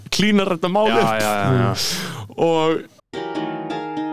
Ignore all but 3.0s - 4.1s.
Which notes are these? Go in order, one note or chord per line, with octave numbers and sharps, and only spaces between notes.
E3 F#3 G4 A#4
D#3 E3 F#3 A3
G#4 A#4 F5 A5
D#4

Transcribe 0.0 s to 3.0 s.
klínar þetta máli Já, já, já, já. og,